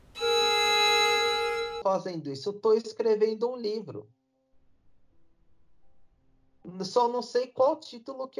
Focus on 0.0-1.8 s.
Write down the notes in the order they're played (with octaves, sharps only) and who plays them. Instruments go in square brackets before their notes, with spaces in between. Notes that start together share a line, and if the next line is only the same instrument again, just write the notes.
[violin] G#4 E6 [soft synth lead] A#4